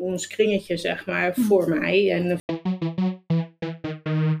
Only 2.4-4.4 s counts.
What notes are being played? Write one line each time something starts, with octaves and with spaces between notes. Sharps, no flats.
E3
F#3
E3
F#3
E3
E3
D#3
D#3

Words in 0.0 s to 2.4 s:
ons kringetje, zeg maar, voor mij en